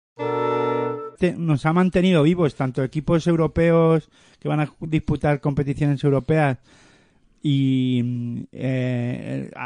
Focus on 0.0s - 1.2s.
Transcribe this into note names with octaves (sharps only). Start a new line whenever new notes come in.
B2 D4 A4 A#4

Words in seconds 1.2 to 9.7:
nos ha mantenido vivos tanto equipos europeos que van a disputar competiciones europeas y, eh,